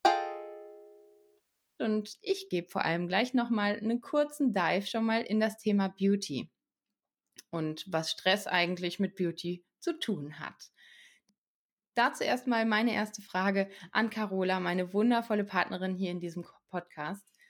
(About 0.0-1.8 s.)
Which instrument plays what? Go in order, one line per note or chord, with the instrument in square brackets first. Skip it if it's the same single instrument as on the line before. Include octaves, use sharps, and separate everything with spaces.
[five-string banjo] F4 G#4 A4 D#5 G5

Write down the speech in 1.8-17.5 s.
Und ich gebe vor allem gleich nochmal einen kurzen Dive schon mal in das Thema Beauty und was Stress eigentlich mit Beauty zu tun hat. Dazu erstmal meine erste Frage an Carola, meine wundervolle Partnerin hier in diesem Podcast.